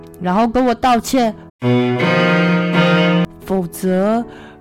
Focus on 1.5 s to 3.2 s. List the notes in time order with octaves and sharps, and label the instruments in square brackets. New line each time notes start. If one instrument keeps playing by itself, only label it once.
[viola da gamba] B2
D#3 F3
D#3 F3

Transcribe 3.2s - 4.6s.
否则。